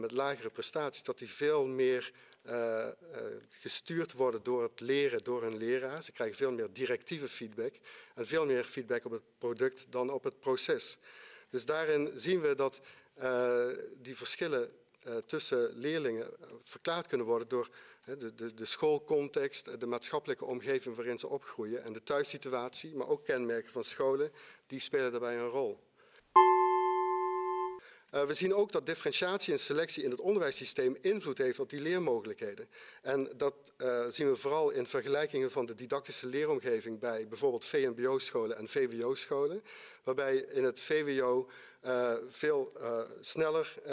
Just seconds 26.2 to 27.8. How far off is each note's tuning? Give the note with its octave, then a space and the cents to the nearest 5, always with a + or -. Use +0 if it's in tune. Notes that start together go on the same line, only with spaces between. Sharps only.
F#4 +0 A5 +0 C6 +0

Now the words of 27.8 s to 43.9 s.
Uh, we zien ook dat differentiatie en selectie in het onderwijssysteem invloed heeft op die leermogelijkheden. En dat uh, zien we vooral in vergelijkingen van de didactische leeromgeving bij bijvoorbeeld VMBO-scholen en VWO-scholen. Waarbij in het VWO uh, veel sneller